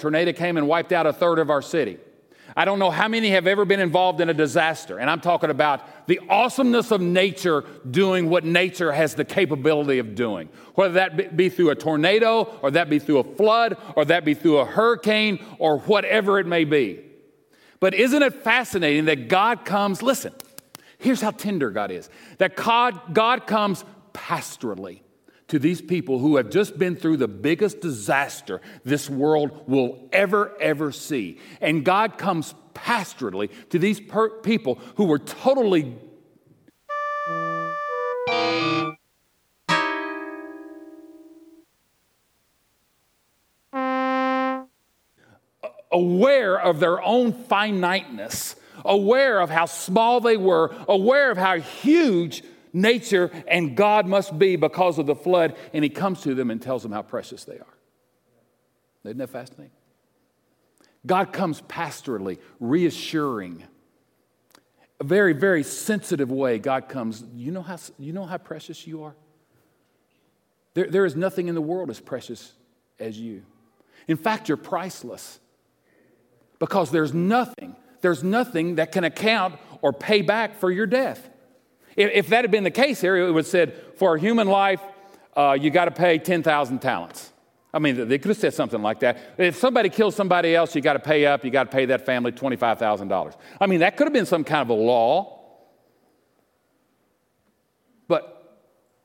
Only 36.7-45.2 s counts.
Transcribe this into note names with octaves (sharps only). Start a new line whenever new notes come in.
D5
E3
B4
A#3 E4 G5
D#3 D6
D#4 E4 G4 C#5 D#5
C4